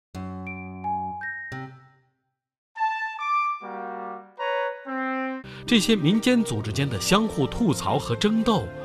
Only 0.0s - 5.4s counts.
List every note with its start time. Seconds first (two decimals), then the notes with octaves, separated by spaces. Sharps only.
0.15 F#2
0.47 D7
0.84 G#5
1.21 G6 A#6
1.52 C3
2.77 A5
3.18 D6
3.63 G3 A#3 F#4
4.39 B4 C#5 A#5
4.87 C4